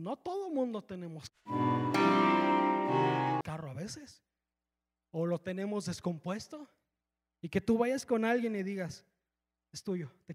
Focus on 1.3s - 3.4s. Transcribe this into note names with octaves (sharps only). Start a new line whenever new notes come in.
G#2 B2 D4 B5
F3 G3 C4 E4 A#5
C3 D#3 F#4 G#5